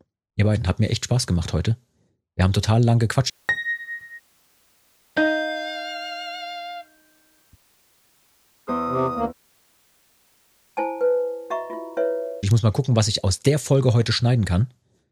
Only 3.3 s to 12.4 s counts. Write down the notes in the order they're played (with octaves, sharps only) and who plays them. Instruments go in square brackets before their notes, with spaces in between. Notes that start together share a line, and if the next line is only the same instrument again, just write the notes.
[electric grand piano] A#6
[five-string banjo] D#4 [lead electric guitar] F5 [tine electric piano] G6
[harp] E2 C5 E6 [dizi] D#6
[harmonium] C3
D2 A#3
[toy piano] E4 C5 G#5 A5
B4
F#4 D#5 E5 A#5 C#6
E4 F4
E4 B4 C#5 E5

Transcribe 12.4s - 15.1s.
Ich muss mal gucken, was ich aus der Folge heute schneiden kann.